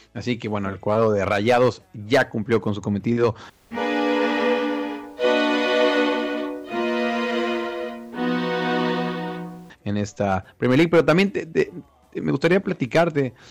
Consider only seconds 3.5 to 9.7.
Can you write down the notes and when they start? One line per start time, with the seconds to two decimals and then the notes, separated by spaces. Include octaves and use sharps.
3.73 A#3 D4 G#4 B4
5.20 A#3 D4 F#4 B4 D#5
6.67 A#3 F4 B4 D#5
8.14 F3 B3 D#4 F#4